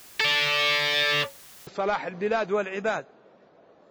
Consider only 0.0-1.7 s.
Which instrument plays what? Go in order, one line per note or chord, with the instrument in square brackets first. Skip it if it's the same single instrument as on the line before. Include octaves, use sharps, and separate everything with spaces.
[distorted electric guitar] A4 D5